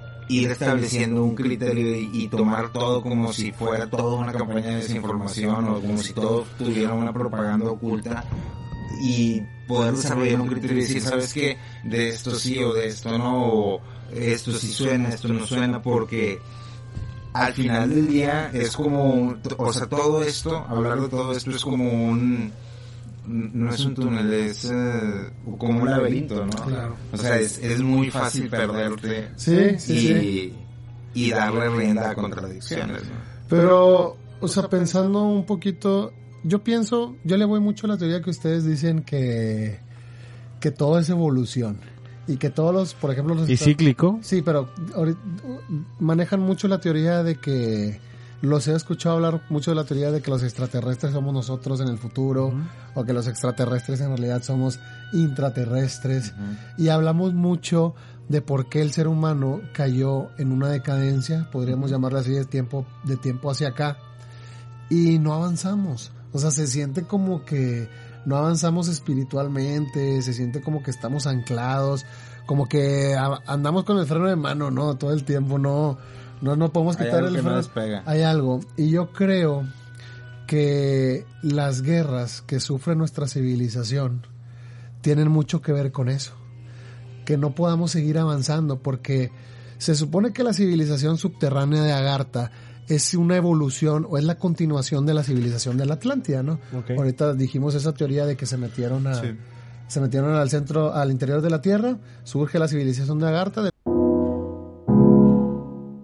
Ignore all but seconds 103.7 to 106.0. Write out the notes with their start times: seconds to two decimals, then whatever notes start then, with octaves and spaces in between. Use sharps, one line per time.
103.86 F2 F3 B3 D#4
104.87 C#2 C#3 F3 G#3 B3